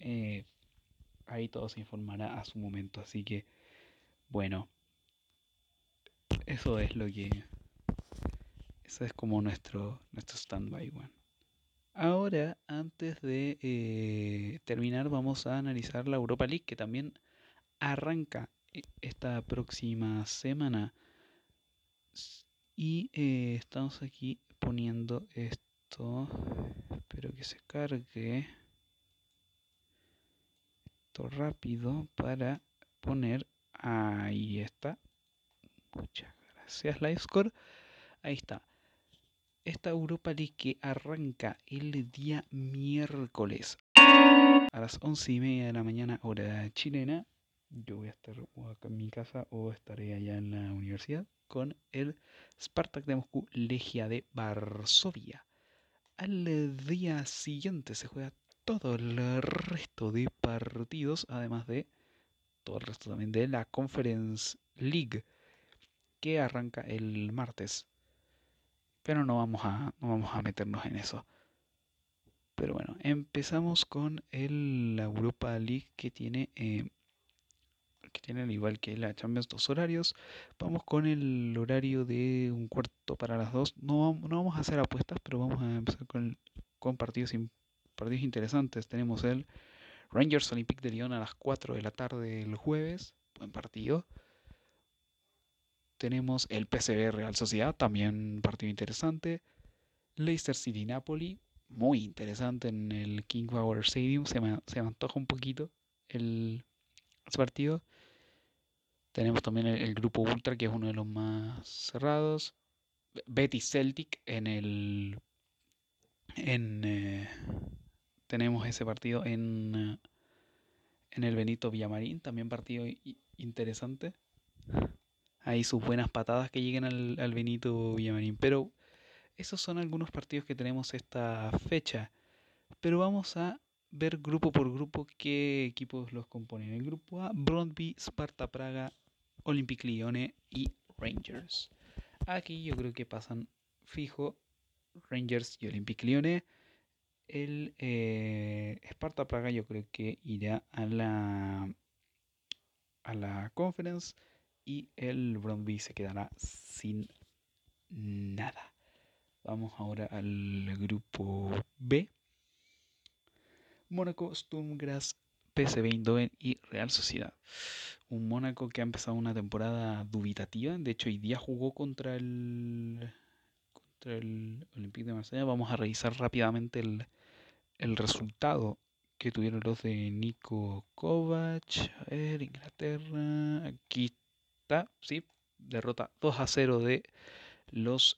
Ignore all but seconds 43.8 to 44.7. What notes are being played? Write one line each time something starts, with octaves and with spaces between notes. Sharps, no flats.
B3 C#4 D4 C#5 A#5